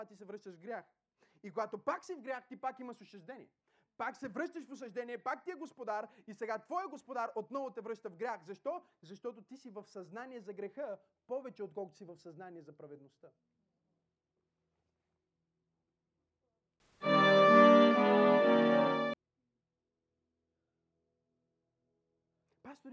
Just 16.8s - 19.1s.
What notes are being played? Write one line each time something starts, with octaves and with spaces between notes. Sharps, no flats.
D#3 G3 C4 D5
G3 A#3 D4
E3 G#3 B3 D4 D5
D#3 F#3 A#3 C#4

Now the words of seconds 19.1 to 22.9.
Пастор,